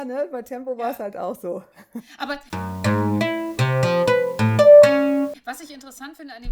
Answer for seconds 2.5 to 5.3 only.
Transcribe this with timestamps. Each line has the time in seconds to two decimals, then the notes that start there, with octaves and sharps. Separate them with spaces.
2.53 F#2
2.84 G#2
3.21 E4
3.59 C3
3.83 F3
4.08 B4
4.39 A2
4.59 D5
4.83 C#4